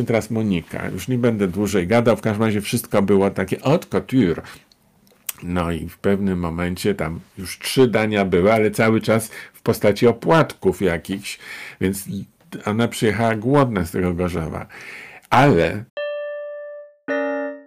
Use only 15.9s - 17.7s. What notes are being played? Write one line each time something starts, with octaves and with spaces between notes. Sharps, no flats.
D5
C#4 A#4 D5 A#6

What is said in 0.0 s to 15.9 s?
teraz Monika. Już nie będę dłużej gadał. W każdym razie wszystko było takie haute couture. No i w pewnym momencie tam już trzy dania były, ale cały czas w postaci opłatków jakichś, więc ona przyjechała głodna z tego Gorzowa. Ale